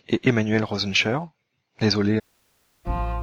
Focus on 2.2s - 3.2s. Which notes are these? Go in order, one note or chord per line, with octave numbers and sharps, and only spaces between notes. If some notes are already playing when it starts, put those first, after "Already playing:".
A1 F3 D4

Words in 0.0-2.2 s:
et Emmanuel Rosenscher, désolé